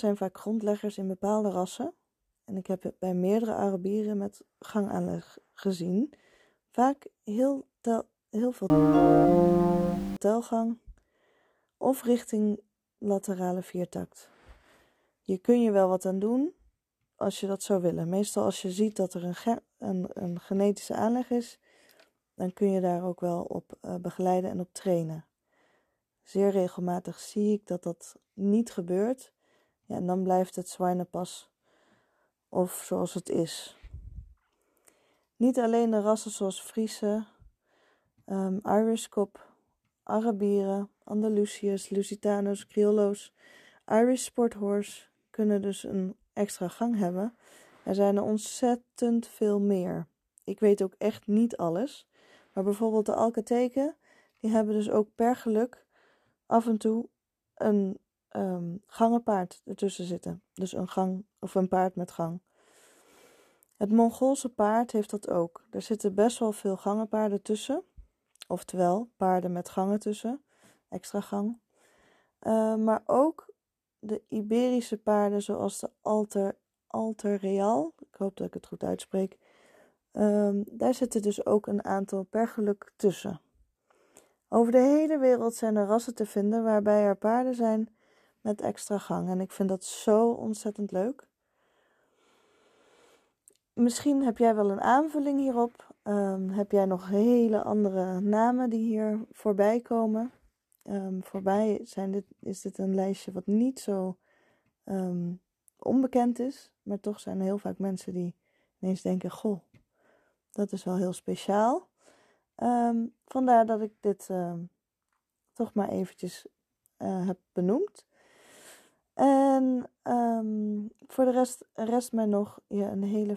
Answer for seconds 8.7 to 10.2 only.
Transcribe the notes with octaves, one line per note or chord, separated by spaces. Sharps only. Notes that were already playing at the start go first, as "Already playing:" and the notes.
Already playing: D#3 D4
F4 C5 F5
F3 G3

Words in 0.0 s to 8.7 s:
zijn vaak grondleggers in bepaalde rassen, en ik heb bij meerdere Arabieren met gangaanleg gezien. Vaak heel, heel veel